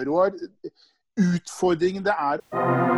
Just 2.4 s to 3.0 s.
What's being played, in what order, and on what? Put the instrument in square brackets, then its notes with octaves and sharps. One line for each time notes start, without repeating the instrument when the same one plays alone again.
[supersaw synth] C3 F3 B3 F4 D#5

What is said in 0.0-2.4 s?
Roar. Utfordringen det er